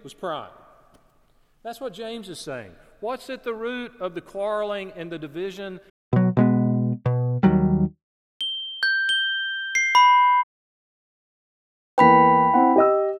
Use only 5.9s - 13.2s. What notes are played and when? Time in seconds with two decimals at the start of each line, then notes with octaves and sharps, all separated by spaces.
6.13 B2 F#3
6.37 B2 G#3 B3
7.06 B2
7.43 D#2 D#3 F#3 G3
8.41 G7
8.83 G6
9.09 G7
9.75 C7
9.95 B5
11.98 E2 A#3 B4 G5 B5 B6
12.54 C4 E4 F#5
12.76 G4 D#5 E6